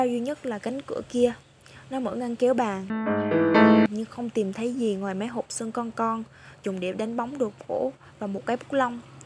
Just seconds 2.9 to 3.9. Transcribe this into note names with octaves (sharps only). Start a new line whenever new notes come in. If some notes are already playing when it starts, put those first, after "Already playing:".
Already playing: A3
G#2
E3
G#2 A3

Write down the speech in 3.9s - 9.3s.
nhưng không tìm thấy gì ngoài mấy hộp sơn con con, dùng để đánh bóng đồ cổ và một cái bút lông.